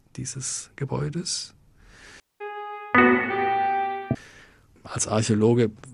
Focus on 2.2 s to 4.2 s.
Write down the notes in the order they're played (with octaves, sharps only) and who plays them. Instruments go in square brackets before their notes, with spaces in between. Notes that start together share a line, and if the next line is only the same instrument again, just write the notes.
[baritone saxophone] G#4
[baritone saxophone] A2 [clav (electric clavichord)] B3 F#4
[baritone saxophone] G4